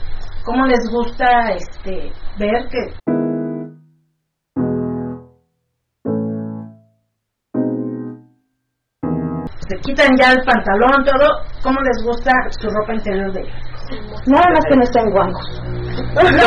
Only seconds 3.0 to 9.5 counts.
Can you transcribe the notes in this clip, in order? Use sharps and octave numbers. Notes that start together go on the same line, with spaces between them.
D#3 G#3 B3 E4
E2 B2 G#3
A2 E3 A3 C#4
B2 G#3 C4 D#4
E2 C3 D#3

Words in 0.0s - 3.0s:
¿Cómo les gusta este ver que